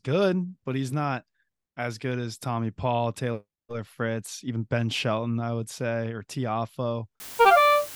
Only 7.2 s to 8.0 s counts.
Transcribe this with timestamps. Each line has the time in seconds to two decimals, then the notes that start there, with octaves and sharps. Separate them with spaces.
7.40 A#4
7.45 G4
7.51 F5
7.56 D5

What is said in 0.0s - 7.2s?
good, but he's not as good as Tommy Paul, Taylor Fritz, even Ben Shelton, I would say, or Tiafoe.